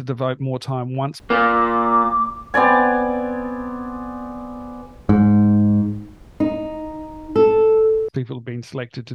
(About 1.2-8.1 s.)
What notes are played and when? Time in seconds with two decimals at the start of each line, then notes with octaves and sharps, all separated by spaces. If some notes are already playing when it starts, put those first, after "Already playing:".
1.30 A#2 A#3 D6
2.54 B3 C4 D5 G#5
5.09 G#2
6.40 D#4
7.36 A4